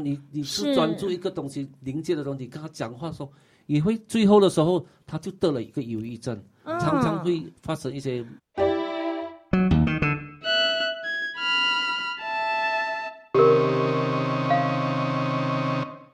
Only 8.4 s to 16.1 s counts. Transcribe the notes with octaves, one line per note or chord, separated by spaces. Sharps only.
E4 G4 D5
F#3
D#2
D#3
D3
E5 F#6
G#6
B5 F6
E5 A5
C3 D#3 C#4 G4 A#4
F5